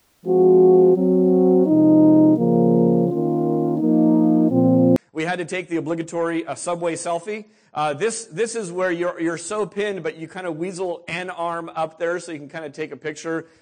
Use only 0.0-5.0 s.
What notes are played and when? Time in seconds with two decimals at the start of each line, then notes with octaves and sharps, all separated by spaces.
0.25 F3 G#3 C4 F#4
0.95 F#3 C4 F#4
1.66 C3 F3 G#3 D#4
2.37 C#3 F3 A#3
3.08 D#3 A#3 C#4 F4
3.79 F3 A#3 D#4
4.50 A#2 F3 C4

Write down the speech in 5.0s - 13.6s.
We had to take the obligatory uh, subway selfie. Uh, this this is where you're you're so pinned, but you kind of weasel an arm up there so you can kind of take a picture.